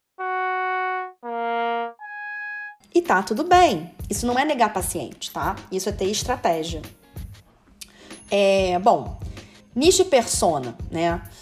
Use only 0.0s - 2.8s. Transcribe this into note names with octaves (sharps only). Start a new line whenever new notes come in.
F#4
A#3
G#5